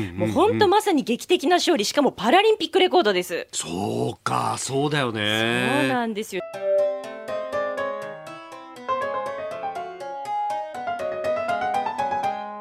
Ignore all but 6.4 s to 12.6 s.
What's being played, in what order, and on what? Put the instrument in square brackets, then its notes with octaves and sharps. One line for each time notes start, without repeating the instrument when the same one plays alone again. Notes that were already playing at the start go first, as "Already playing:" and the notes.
Already playing: [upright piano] E5
[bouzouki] G3
C4
A3
[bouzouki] C4 [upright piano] D#5
[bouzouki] G#3 [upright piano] D5
[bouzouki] G#3 [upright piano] C#5
[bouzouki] D#3
E4
C4
B3
[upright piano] C5
[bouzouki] G#3 [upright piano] C#5
[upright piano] C5
[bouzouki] A3 [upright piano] C#5
[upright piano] D#5
[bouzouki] F3 [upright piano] E5
[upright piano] G5
[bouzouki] F#4 [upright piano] F5
[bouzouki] C#4
G#4
D#4
[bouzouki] B3 [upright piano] F#5
[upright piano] F5
[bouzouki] F#3 [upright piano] D#5
[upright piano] D#5
[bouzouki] B3 [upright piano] D#5
[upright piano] E5
[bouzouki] G#3 [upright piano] F5
[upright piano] F#5
[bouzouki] B3 [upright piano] G5
[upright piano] A5
[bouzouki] F#3 [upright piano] G#5
[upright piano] G#5
[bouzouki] G#3 [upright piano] G5